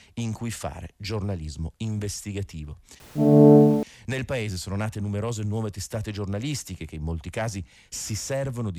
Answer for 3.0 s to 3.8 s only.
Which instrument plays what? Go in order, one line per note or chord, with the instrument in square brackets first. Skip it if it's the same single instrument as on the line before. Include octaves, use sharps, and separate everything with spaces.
[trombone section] D3 A3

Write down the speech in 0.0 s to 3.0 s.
in cui fare giornalismo investigativo.